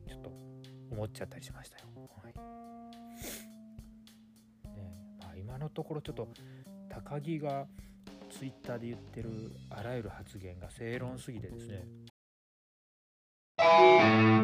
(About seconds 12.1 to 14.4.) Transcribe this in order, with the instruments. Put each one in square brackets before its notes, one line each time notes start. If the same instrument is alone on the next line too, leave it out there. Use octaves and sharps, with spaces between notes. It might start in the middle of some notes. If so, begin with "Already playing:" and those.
[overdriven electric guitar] E5 G#5
[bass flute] F#4
[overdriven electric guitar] A2 A3 [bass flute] A4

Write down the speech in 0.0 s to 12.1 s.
思っちゃったりしましたよ。はいねまあ、今のところちょっと高木がツイッターで言ってるあらゆる発言が正論すぎてですね、